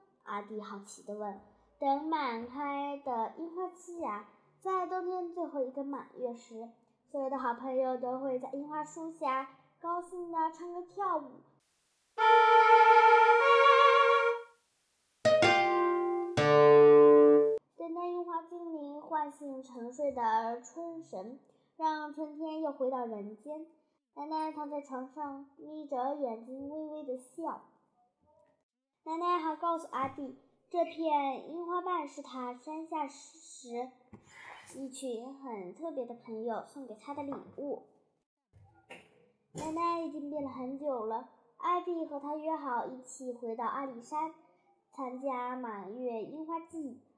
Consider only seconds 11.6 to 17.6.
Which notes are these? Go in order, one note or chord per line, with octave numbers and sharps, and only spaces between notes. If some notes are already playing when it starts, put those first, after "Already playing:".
A4 A#4
C#5
D#5
F4 G4
D3